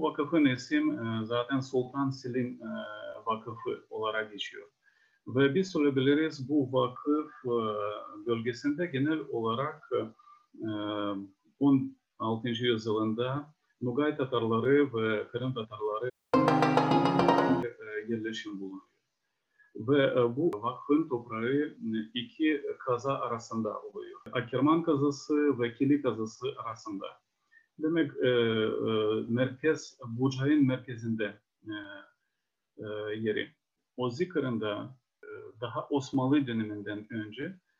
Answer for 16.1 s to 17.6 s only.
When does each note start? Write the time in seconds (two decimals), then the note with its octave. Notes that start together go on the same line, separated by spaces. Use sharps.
16.33 C3 D#3 C5
16.48 G4
16.62 G4
16.77 G#4
16.90 C#3 F3 G#4
17.05 G#4
17.19 C#3 F3 G4
17.28 D#4
17.38 G#3
17.47 C3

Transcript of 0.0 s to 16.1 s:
vakıfın isim zaten Sultan Selim vakıfı olarak geçiyor. Ve biz söyleyebiliriz bu vakıf e, bölgesinde genel olarak e, 16. yüzyılında Nugay Tatarları ve Kırım Tatarları